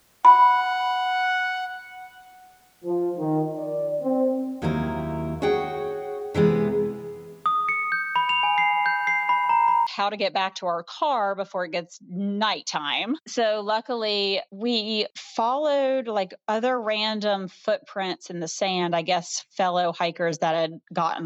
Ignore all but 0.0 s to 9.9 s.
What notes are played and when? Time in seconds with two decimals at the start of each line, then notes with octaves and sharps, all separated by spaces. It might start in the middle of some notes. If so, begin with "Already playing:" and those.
0.25 F#5 B5
2.84 F3
3.17 D#3
3.56 D5
4.01 C4
4.62 D#2 D#3 F#3 A#3 E4 A#4
5.42 F#4 G#4 C#5 F#5 G5
6.34 C3 E3 G#3 B3
7.46 D#6
7.69 C#7
7.92 G6
8.16 B5
8.29 F7
8.43 G#5
8.58 C7
8.86 G6
9.07 C7
9.29 B5
9.49 A#5
9.68 B5